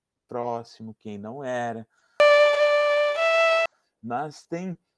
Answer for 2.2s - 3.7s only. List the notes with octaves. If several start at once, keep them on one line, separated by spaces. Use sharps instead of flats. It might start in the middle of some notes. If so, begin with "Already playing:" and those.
Already playing: D5
D5
E5